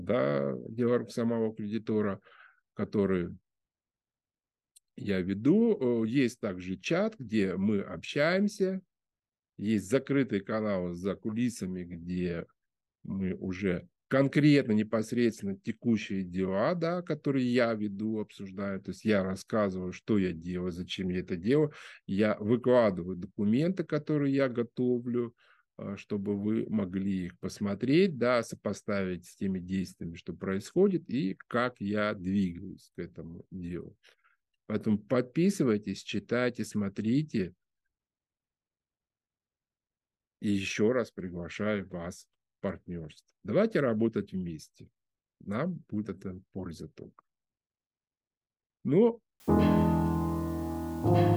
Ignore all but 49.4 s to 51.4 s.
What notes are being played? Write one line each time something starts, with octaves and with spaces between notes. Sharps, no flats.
E2 D3 G#3 D4
G#1 G#2 F3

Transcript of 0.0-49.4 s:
да, дело самого кредитора, который я веду. Э, есть также чат, где мы общаемся, есть закрытый канал за кулисами, где мы уже конкретно, непосредственно текущие дела, да, которые я веду, обсуждаю. То есть я рассказываю, что я делаю, зачем я это делаю. Я выкладываю документы, которые я готовлю, а, чтобы вы могли их посмотреть, да, сопоставить с теми действиями, что происходит, и как я двигаюсь к этому делу. Поэтому подписывайтесь, читайте, смотрите. И еще раз приглашаю вас в партнерство. Давайте работать вместе. Нам будет это польза только. Ну,